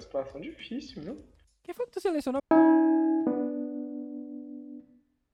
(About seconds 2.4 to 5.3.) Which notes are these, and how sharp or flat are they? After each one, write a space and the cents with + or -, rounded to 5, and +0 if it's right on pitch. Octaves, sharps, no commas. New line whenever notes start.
C#4 +35 E4 -35 G#5 +0
B3 +0 D4 +0